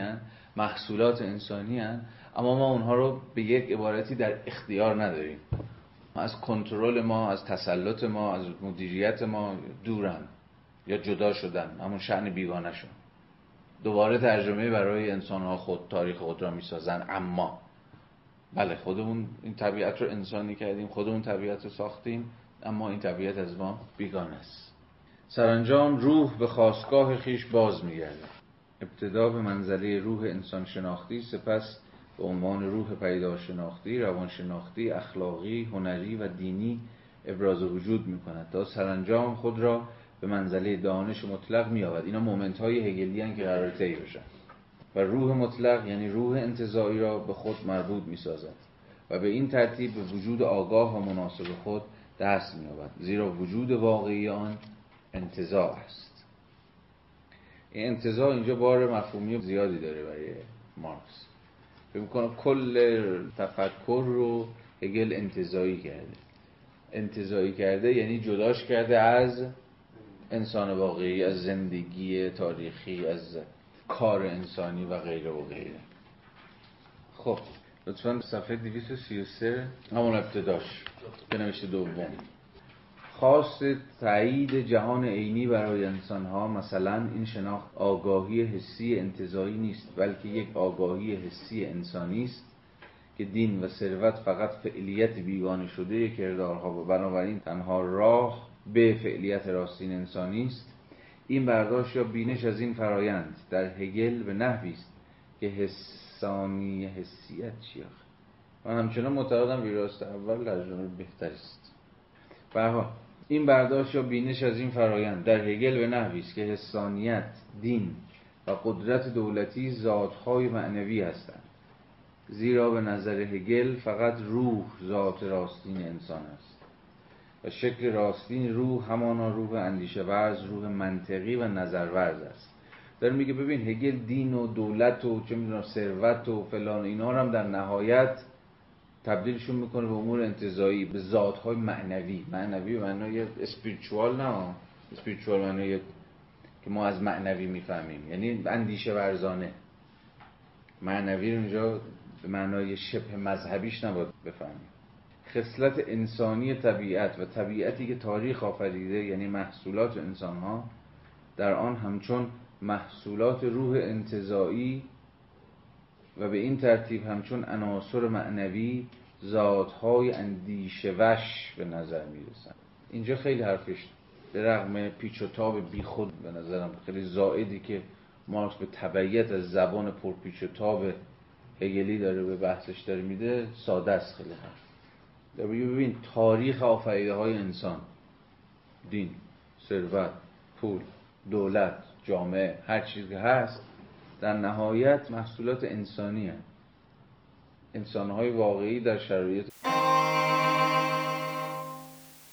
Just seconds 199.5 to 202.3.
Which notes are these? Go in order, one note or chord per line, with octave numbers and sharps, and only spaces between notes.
D#3 C4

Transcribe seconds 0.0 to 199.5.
هن. محصولات انسانی هن. اما ما اونها رو به یک عبارتی در اختیار نداریم از کنترل ما از تسلط ما از مدیریت ما دورن یا جدا شدن همون شعن بیگانه شون دوباره ترجمه برای انسان ها خود تاریخ خود را می‌سازن اما بله خودمون این طبیعت رو انسانی کردیم خودمون طبیعت رو ساختیم اما این طبیعت از ما بیگانه است. سرانجام روح به خواستگاه خیش باز میگرده ابتدا به منزله روح انسان شناختی سپس به عنوان روح پیدا شناختی روان شناختی اخلاقی هنری و دینی ابراز وجود می کند تا سرانجام خود را به منزله دانش مطلق می اینا مومنت های هگلی که قرار طی بشن. و روح مطلق یعنی روح انتظایی را به خود مربوط می سازد و به این ترتیب به وجود آگاه و مناسب خود دست می آود زیرا وجود واقعی آن انتظار است. این انتظار اینجا بار مفهومی زیادی داره برای مارکس. فکر می‌کنم کل تفکر رو هگل انتظایی کرده. انتظایی کرده یعنی جداش کرده از انسان واقعی از زندگی تاریخی از کار انسانی و غیره و غیره. خب. لطفا صفحه 233 همون ابتداش به نوشته دوم. خاص تایید جهان عینی برای انسان ها مثلا این شناخت آگاهی حسی انتظایی نیست بلکه یک آگاهی حسی انسانی است که دین و ثروت فقط فعلیت بیگانه شده کردارها و بنابراین تنها راه به فعلیت راستین انسانی است. این برداشت یا بینش از این فرایند در هگل به نحوی است که حسانی حسیت چی آخه؟ من همچنان معتقدم ویراست اول ترجمه بهتری است. حال، این برداشت یا بینش از این فرایند در هگل به نحوی است که حسانیت دین و قدرت دولتی ذاتهای معنوی هستند. زیرا به نظر هگل فقط روح ذات راستین انسان است. و شکل راستین روح همانا روح اندیشه ورز روح منطقی و نظر ورز است. داره میگه ببین هگل دین و دولت و چه می‌دونم ثروت و فلان اینا هم در نهایت تبدیلشون می‌کنه به امور انتظایی به ذاتهای معنوی. معنوی معنای اسپریچوال نه؟ اسپریچوال معنای که ما از معنوی می‌فهمیم. یعنی اندیشه ورزانه. معنوی رو اینجا به معنای شبه مذهبیش نباید بفهمیم. خصلت انسانی طبیعت و طبیعتی که تاریخ آفریده یعنی محصولات انسان ها در آن همچون محصولات روح انتظایی و به این ترتیب همچون عناصر معنوی ذاتهای اندیشه وش به نظر می‌رسن. اینجا خیلی حرفش به رغم پیچ و تاب بی خود به نظرم خیلی زائدی که مارکس به تبعیت از زبان پرپیچ و تاب هگلی داره به بحثش داره میده ساده است خیلی حرف. در ببین تاریخ آفریده های انسان دین ثروت پول دولت جامعه هر چیزی هست در نهایت محصولات انسانی هست انسانهای واقعی در شرایط